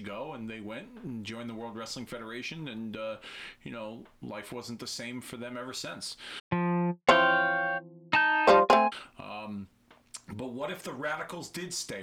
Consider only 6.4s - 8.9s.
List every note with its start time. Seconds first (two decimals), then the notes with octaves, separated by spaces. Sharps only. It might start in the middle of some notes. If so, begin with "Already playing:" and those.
6.52 F3
7.09 E3 F3 C4 C#5 F5 G5
8.13 D#4 A5 G6
8.47 F3 G3 C5
8.70 A3 C4 G#5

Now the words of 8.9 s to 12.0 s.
Um, but what if the Radicals did stay?